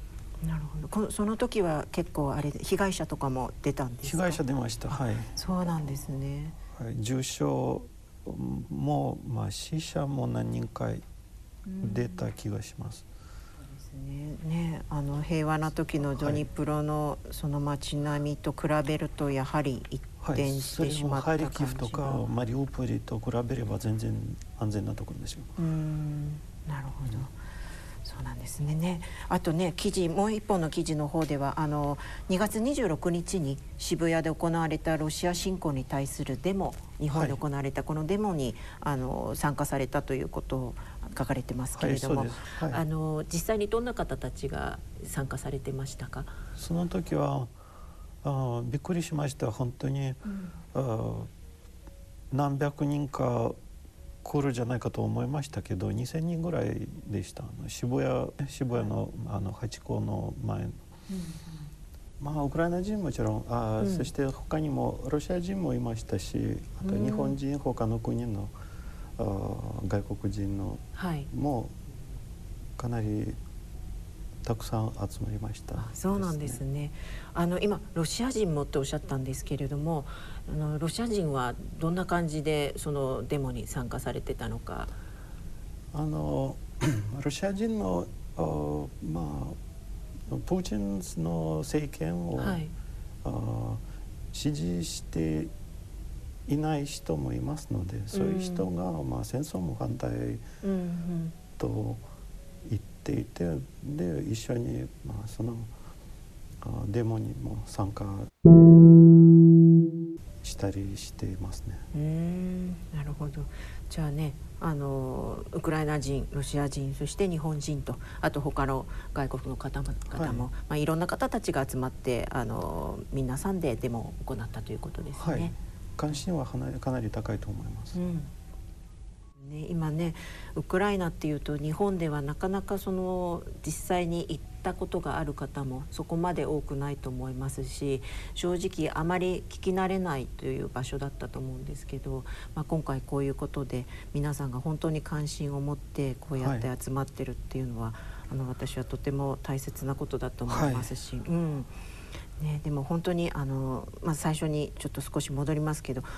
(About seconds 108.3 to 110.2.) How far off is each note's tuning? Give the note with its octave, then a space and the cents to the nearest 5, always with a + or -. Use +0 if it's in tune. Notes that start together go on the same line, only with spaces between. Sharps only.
E3 +10